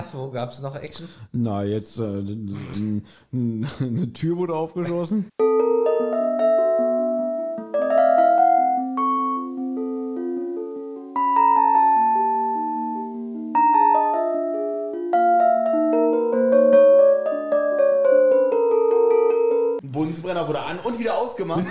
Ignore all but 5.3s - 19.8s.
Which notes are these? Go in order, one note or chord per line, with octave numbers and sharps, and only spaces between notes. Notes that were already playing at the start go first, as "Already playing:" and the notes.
C4 A4
A4 A#4
F#4
D#5
B3
E5
D4
A4 E5
F#4
B3
D4
A3
E4
A3
D5
C4 D#5
E5
A3 F5
E4 F5
A3 F#5
C4
C4
A4 C#6
C4
F4
C4
A4
C4
F4
C#4
A4
C#4
F#4
C#4 B5
A4 A#5
C#4 A5
F#4 A5
A#3
G4
A#3
D#4
A#3
G4
A#3
D#4
D4 A#5
G#4 A5
D4 D#5
F4 E5
D4
G#4
D4
F4
A#3 F5
F#4
E5
A#3
E5
D#4
A#3 A#4
F#4 B4
A#3 C5
D#4 C#5
A3 C#5
F#4
D5
A3
D#5
D4
A3 D5
F#4
C#5
A3
C5
D4
C#4 B4
A4 A#4
C#4 A4
F#4 A#4
C#4 A4
A4 A#4
C#4 B4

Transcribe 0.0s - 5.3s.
weiter, wo gab's noch Action? Na, jetzt äh, eine Tür wurde aufgeschossen.